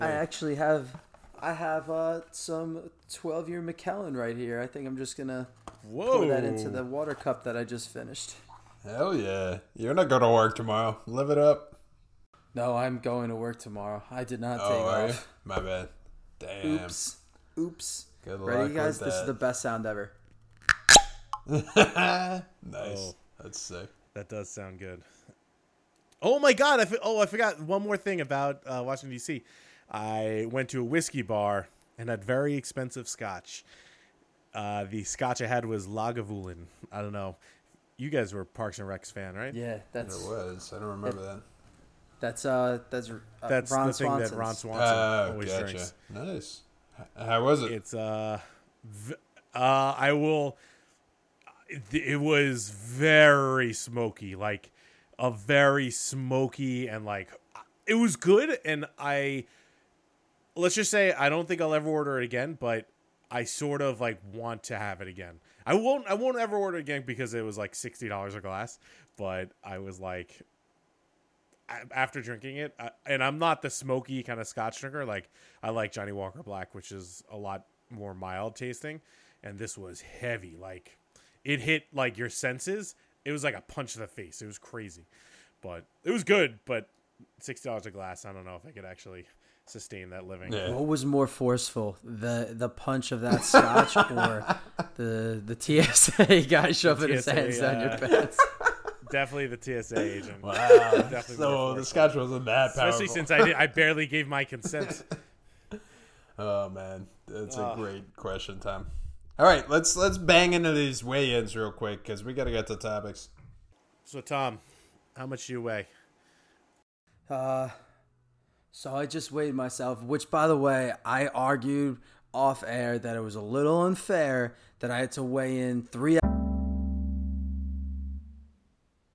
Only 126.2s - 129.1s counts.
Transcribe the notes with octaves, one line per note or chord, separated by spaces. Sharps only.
C#2 G3 A3 C4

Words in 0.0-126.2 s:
I actually have I have uh, some 12 year Macallan right here. I think I'm just gonna Whoa. pour that into the water cup that I just finished. Hell yeah. You're not going to work tomorrow. Live it up. No, I'm going to work tomorrow. I did not take Oh, are you? off. My bad. Damn. Oops. Oops. Good luck Ready, guys? with This is the best sound ever. nice. Oh. That's sick. That does sound good. Oh my god! I f- oh I forgot one more thing about uh, Washington D.C. I went to a whiskey bar and had very expensive scotch. Uh, the scotch I had was Lagavulin. I don't know. You guys were Parks and Recs fan, right? Yeah, It was. I don't remember that. That's uh that's uh, That's Ron the thing Swanson's. that Ron Swanson Oh, always gotcha. drinks. Nice. How was it? It's uh, v- uh, I will. It was very smoky, like a very smoky and like it was good. And I let's just say I don't think I'll ever order it again, but I sort of like want to have it again. I won't. I won't ever order it again because it was like sixty dollars a glass. But I was like, a- after drinking it, I, and I'm not the smoky kind of Scotch drinker. Like I like Johnnie Walker Black, which is a lot more mild tasting, and this was heavy. Like it hit like your senses. It was like a punch to the face. It was crazy, but it was good. But sixty dollars a glass. I don't know if I could actually sustain that living. Yeah. What was more forceful, the the punch of that scotch or the the TSA guy shoving his TSA, hands down your uh, pants? Definitely the TSA agent. Wow. Definitely so the forceful. scotch wasn't that powerful. Especially since I did, I barely gave my consent. Oh man, that's a Ah. great question, Tom. All right, let's let's bang into these weigh-ins real quick because we got to get to topics. So Tom, how much do you weigh? Uh, so I just weighed myself, which, by the way, I argued off air that it was a little unfair that I had to weigh in three